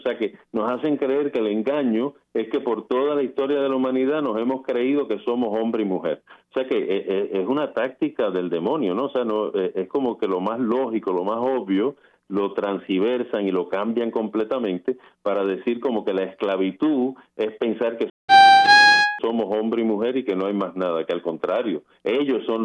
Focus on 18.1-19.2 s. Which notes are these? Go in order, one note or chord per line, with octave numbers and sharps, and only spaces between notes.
G5
G#5